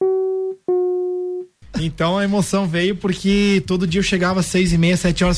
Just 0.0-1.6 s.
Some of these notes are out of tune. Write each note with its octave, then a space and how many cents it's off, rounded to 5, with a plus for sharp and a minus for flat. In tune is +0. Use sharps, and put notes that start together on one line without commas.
F#4 +40
F#4 -40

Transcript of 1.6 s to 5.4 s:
Então a emoção veio porque todo dia eu chegava às seis e meia, sete horas,